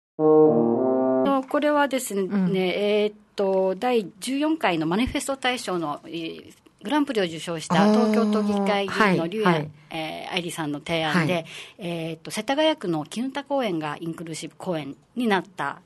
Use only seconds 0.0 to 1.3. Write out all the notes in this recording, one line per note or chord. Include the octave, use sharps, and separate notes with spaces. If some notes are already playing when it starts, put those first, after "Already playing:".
D#3
A#2
C3